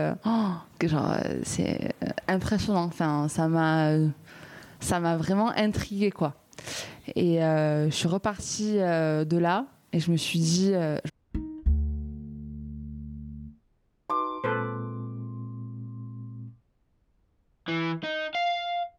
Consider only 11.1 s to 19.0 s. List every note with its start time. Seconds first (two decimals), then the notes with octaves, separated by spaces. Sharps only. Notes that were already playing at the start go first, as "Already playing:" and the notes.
11.35 D#4
11.66 D2
14.10 D#4 F#4 B4 C6 D6
14.44 A#2 G#3 C4 A4 B4 C5
17.68 E3
18.04 D#4
18.35 F5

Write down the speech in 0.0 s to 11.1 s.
oh, que genre, c'est impressionnant. Enfin, ça m'a, ça m'a vraiment intriguée, quoi. Et euh, je suis repartie euh, de là et je me suis dit, euh, je